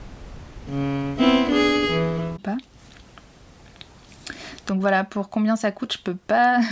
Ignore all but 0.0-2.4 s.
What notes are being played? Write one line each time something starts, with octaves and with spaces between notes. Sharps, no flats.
C#3
B3 C4 E4
D4 G#4
E3